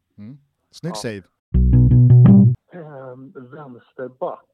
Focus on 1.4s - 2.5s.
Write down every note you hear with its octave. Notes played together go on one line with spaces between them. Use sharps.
B1
B2
B2
B2
E3
A2 G3